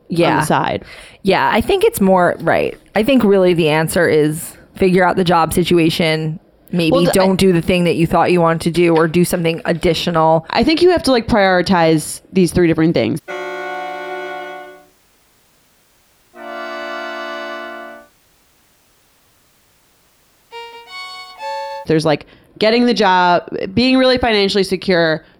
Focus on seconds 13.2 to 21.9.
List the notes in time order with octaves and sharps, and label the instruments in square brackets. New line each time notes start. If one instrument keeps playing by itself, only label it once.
[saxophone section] F3 D4 F#4
[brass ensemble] A#3 D4 F4 D5 E5 F#5
[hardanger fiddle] A#4
F#5 C#6
C#5 A5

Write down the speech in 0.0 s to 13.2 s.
On Yeah. the side. Yeah, I think it's more right. I think really the answer is figure out the job situation. Maybe Well, don't I- do the thing that you thought you wanted to do or do something additional. I think you have to like prioritize these three different things.